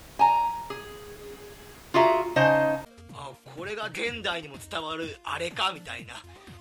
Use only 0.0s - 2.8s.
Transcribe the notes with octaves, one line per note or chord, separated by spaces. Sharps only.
G#5 A#5
G#4
F4 F#4 G#4 E5 A#5
C#3 D#4 C5 D#5 A5